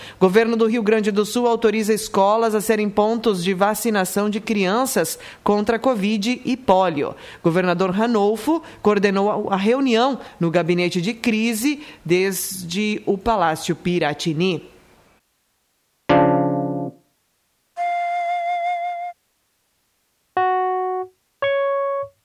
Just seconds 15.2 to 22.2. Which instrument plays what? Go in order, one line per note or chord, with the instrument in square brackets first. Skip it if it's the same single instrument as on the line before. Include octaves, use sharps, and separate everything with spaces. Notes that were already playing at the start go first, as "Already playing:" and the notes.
[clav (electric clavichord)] C#3 F3 D4
[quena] F5
[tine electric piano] F#4
C#5 C#6